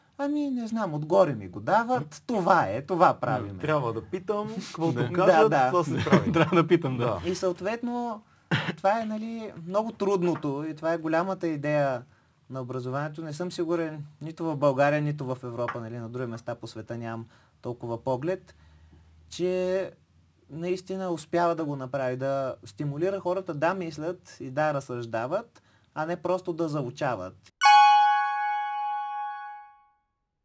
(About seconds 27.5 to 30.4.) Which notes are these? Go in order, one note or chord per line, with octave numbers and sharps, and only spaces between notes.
G#5 C#6 F#6